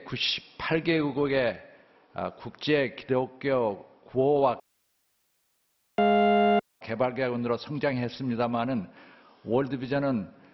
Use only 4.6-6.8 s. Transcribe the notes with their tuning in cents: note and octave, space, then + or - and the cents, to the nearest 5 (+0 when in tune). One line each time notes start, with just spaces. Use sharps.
G#3 +0 F5 +0